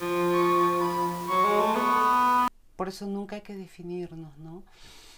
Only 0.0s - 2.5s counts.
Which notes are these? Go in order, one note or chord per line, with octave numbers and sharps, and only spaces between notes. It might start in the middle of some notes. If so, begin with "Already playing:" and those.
Already playing: F3
C#6
B5
F#3 C#6
G#3
A3
B3 C#6